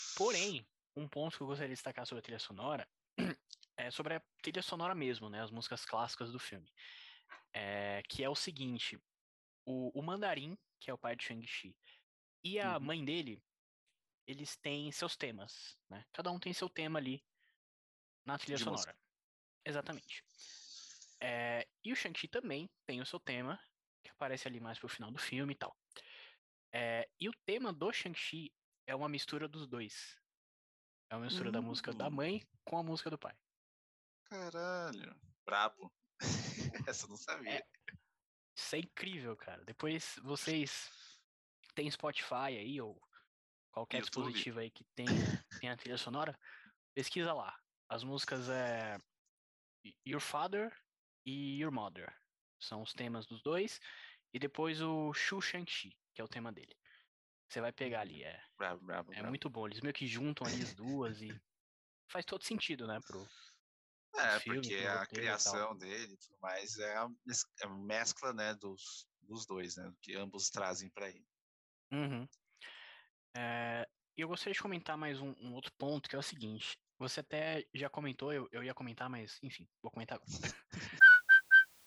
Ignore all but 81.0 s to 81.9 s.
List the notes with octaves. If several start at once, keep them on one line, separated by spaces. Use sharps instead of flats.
G6
F#6
G6
G6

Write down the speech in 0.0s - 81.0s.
porém, um ponto que eu gostaria de destacar sobre a trilha sonora é sobre a trilha sonora mesmo, né? As músicas clássicas do filme. É, que é o seguinte: o, o Mandarim, que é o pai de Shang-Chi, e a Uhum. mãe dele, eles têm seus temas, né? Cada um tem seu tema ali na trilha De sonora. música. Exatamente. É, e o Shang-Chi também tem o seu tema, que aparece ali mais pro final do filme e tal. É, e o tema do Shang-Chi é uma mistura dos dois. É uma mistura da música da Uh. mãe com a música do pai. Caralho. Brabo. Essa eu não sabia. É. Isso é incrível, cara. Depois vocês têm Spotify aí, ou qualquer YouTube. dispositivo aí que tenha, tenha a trilha sonora, pesquisa lá. As músicas é Your Father e Your Mother. São os temas dos dois. E depois o Shu Shang-Chi, que é o tema dele. Você vai pegar ali. É, Brabo, brabo, é brabo. muito bom. Eles meio que juntam ali as duas e faz todo sentido, né? Pro, É, filme, porque a criação dele e tudo mais é a é mescla, né, dos, dos dois, né, que ambos trazem pra ele. Uhum. É, eu gostaria de comentar mais um, um outro ponto, que é o seguinte. Você até já comentou, eu, eu ia comentar, mas enfim, vou comentar agora.